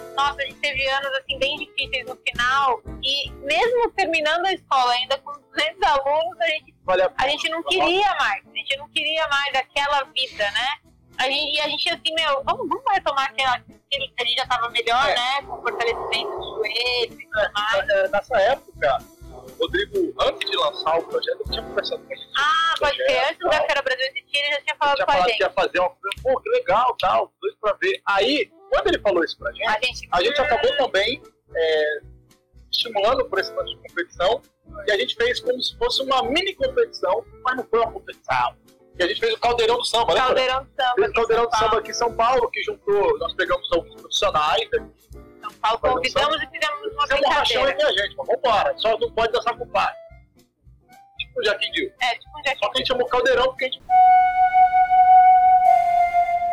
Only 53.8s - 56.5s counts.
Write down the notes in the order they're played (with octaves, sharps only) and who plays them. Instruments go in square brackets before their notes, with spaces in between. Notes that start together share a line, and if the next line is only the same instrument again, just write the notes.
[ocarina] F#5
[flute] F5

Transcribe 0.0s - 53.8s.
nossa, a gente teve anos assim bem difíceis no final. E mesmo terminando a escola, ainda com 200 alunos, a gente a gente não queria mais, a gente não queria mais aquela vida, né? A gente, e a gente assim, meu, vamos, vamos retomar aquela, que a gente já tava melhor, É. né? Com fortalecimento dos joelhos e tudo mais. É, Nessa época, Rodrigo, antes de lançar o projeto, ele tinha conversado com a gente. Ah, pode ser, antes do tal. Cafeira Brasil existir, ele já tinha falado tinha com a falado que gente. ia fazer uma coisa, pô, que legal, tal, dois pra ver. Aí, quando ele falou isso pra gente, A gente, a gente acabou também é, estimulando por esse de competição e a gente fez como se fosse uma mini competição, mas não foi uma competição. E a gente fez o Caldeirão do Samba, lembra? Caldeirão do Samba. Fez o Caldeirão do Samba aqui em São Paulo, que juntou, nós pegamos alguns profissionais, né? São Paulo convidamos e fizemos uma fizemos um rachão entre a gente, mas vambora, só não pode dançar com o pai. Tipo o Jaquim Dil. É, tipo um Só que a gente chamou Caldeirão porque a gente